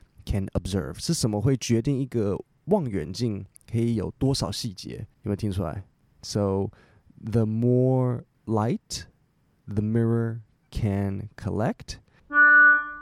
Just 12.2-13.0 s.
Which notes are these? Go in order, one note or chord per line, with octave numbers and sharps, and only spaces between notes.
D4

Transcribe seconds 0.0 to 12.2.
can observe？是什么会决定一个望远镜可以有多少细节？有没有听出来？So the more light the mirror can collect,